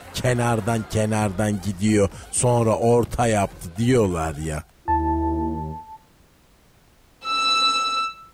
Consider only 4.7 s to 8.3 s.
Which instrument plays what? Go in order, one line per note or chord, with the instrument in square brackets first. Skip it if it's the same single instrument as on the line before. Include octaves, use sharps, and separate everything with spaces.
[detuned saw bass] D#2 [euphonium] E4 [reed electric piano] A5
[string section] E6